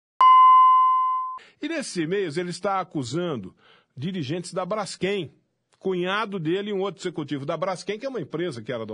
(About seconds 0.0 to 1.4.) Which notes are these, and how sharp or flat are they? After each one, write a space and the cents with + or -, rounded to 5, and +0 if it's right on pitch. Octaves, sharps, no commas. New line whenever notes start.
C6 -30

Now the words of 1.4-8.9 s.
E nesses e-mails ele está acusando dirigentes da Braskem, cunhado dele e um outro executivo da Braskem, que é uma empresa que era da